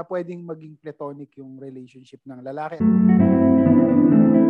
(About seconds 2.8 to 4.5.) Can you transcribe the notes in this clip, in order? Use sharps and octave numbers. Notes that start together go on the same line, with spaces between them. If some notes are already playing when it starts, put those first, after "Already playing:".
Already playing: G2 F#3 A3
F#4
G2 C4 E4
E4
E3 B3 D4
C4
B3 D4
E3 A3 C4
E4